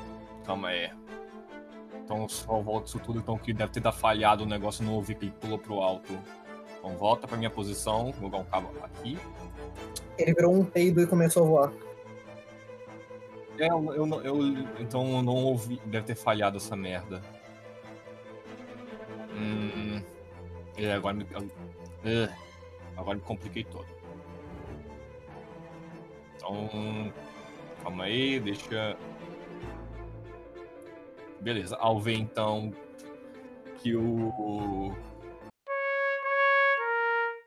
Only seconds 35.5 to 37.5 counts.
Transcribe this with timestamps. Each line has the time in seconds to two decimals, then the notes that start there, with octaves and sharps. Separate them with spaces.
35.69 C#5
36.25 C#5
36.80 A#4